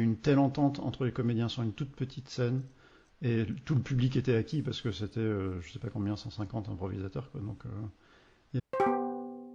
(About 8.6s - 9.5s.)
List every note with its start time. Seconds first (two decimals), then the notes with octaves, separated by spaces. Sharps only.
8.73 C5
8.80 G4
8.86 B3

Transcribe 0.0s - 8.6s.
eu une telle entente entre les comédiens sur une toute petite scène. Et tout le public était acquis parce que c'était, euh, je sais pas combien, 150 improvisateurs. Quoi. Donc euh, il